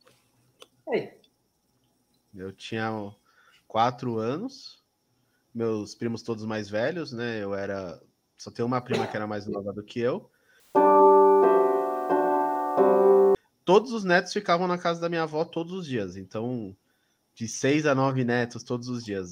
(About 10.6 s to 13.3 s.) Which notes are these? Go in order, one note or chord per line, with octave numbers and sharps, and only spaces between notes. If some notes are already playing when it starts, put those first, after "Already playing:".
G3 D4 G4 D5
B3 F#4 C5 E5
D4 F#4 C5
G3 C4 F#4